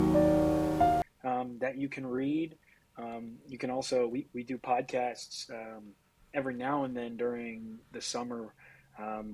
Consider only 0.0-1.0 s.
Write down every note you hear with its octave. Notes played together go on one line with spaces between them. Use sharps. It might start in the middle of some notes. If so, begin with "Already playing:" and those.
Already playing: D#2 D#3 F#3
D5
F5